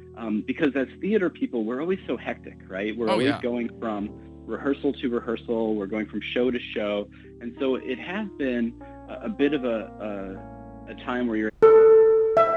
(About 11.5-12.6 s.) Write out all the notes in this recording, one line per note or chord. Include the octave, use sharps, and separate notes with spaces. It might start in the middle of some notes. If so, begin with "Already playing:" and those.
A4
E5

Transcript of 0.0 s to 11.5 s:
Um, because as theater people, we're always so hectic, right? We're oh, always yeah. going from rehearsal to rehearsal. We're going from show to show. And so it has been a, a bit of a, a, a, time where you're